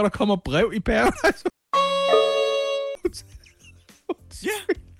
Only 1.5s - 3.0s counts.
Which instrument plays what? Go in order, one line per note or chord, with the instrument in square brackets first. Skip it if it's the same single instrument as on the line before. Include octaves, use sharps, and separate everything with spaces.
[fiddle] C#5 [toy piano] C#6
[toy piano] A4 D#5 F5